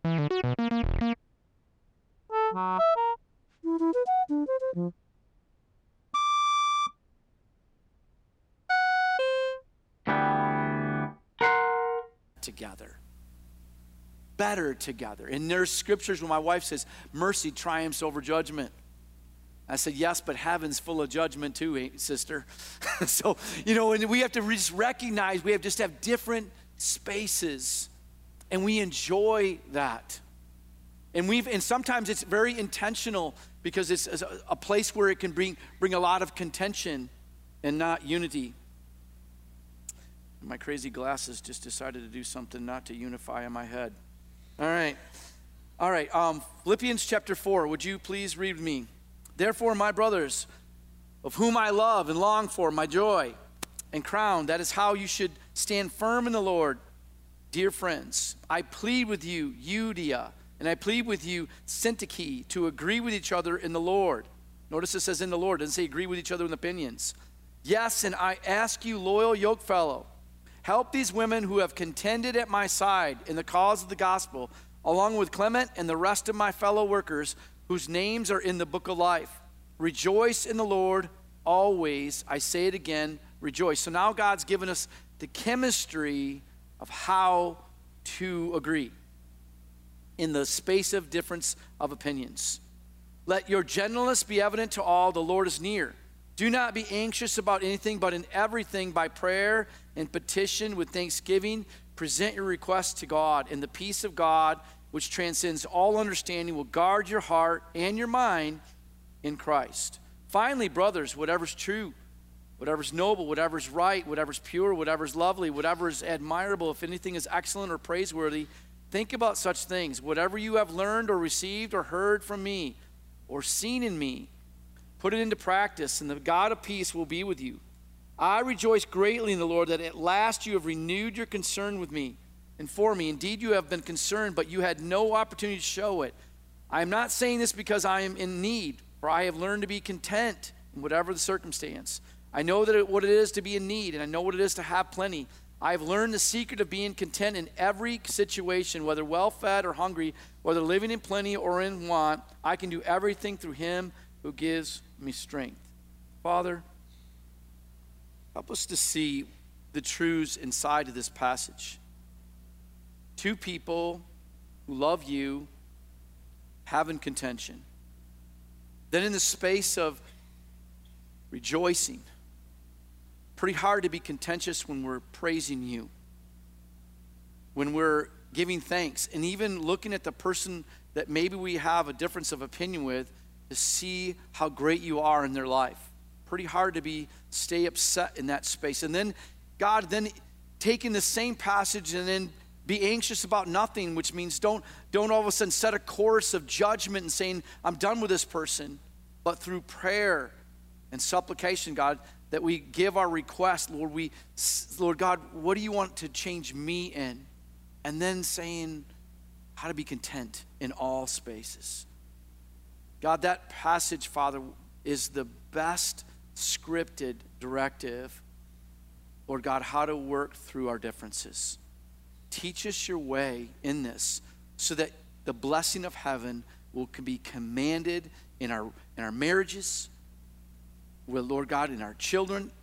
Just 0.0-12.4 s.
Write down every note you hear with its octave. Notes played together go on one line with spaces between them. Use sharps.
E3
D3
F#4
B2
A#3
A#3
E1
A#3
A4
F#3
E5
A#4
E4
E4
B4
F#5
D4
C5
C5
F3
D6
F#5
C5
D2 E3 G3 B3 G5
A#4 F#5 C6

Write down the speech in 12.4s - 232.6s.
together. Better together. And there's scriptures where my wife says, mercy triumphs over judgment. I said, Yes, but heaven's full of judgment too, sister. so, you know, and we have to just recognize we have just have different spaces, and we enjoy that. And we've and sometimes it's very intentional because it's a, place where it can bring bring a lot of contention and not unity. My crazy glasses just decided to do something not to unify in my head. All right. All right. Um, Philippians chapter 4. Would you please read me? Therefore, my brothers, of whom I love and long for, my joy and crown, that is how you should stand firm in the Lord. Dear friends, I plead with you, Euodia, and I plead with you, Syntyche, to agree with each other in the Lord. Notice it says in the Lord, it doesn't say agree with each other in opinions. Yes, and I ask you, loyal yokefellow, help these women who have contended at my side in the cause of the gospel, along with Clement and the rest of my fellow workers whose names are in the book of life. Rejoice in the Lord always. I say it again, rejoice. So now God's given us the chemistry of how to agree in the space of difference of opinions. Let your gentleness be evident to all, the Lord is near. Do not be anxious about anything, but in everything by prayer and petition with thanksgiving, present your requests to God, and the peace of God, which transcends all understanding, will guard your heart and your mind in Christ. Finally, brothers, whatever's true, whatever's noble, whatever's right, whatever's pure, whatever's lovely, whatever is admirable, if anything is excellent or praiseworthy, think about such things. Whatever you have learned or received or heard from me or seen in me, put it into practice, and the God of peace will be with you. I rejoice greatly in the Lord that at last you have renewed your concern with me and for me. Indeed, you have been concerned, but you had no opportunity to show it. I am not saying this because I am in need, for I have learned to be content in whatever the circumstance. I know that it, what it is to be in need, and I know what it is to have plenty. I have learned the secret of being content in every situation, whether well fed or hungry, whether living in plenty or in want. I can do everything through Him who gives me strength. Father, help us to see the truths inside of this passage. Two people who love you having contention. Then, in the space of rejoicing, pretty hard to be contentious when we're praising you, when we're giving thanks, and even looking at the person that maybe we have a difference of opinion with to see how great you are in their life. Pretty hard to be stay upset in that space. And then God then taking the same passage and then be anxious about nothing, which means don't don't all of a sudden set a course of judgment and saying, I'm done with this person, but through prayer and supplication, God, that we give our request, Lord, we, Lord God, what do you want to change me in? And then saying how to be content in all spaces. God, that passage, Father, is the best scripted directive, Lord God, how to work through our differences. Teach us your way in this so that the blessing of heaven will be commanded in our, in our marriages, with Lord God in our children,